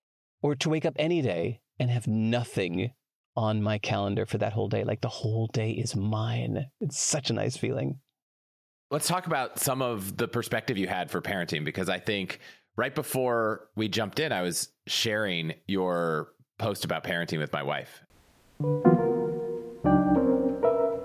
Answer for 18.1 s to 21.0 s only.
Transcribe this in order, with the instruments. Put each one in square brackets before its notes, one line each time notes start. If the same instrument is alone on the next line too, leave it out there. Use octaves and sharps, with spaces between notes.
[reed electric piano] D3 B4
E3 F#3 A#3 B3 F4 F#4
A#4
C#2 F#3 D4 D#4 D5 G5
C4 C#4 A#4
A#4 B4 E5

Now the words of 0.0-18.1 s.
or to wake up any day and have nothing on my calendar for that whole day. Like the whole day is mine. It's such a nice feeling. Let's talk about some of the perspective you had for parenting because I think right before we jumped in, I was sharing your post about parenting with my wife.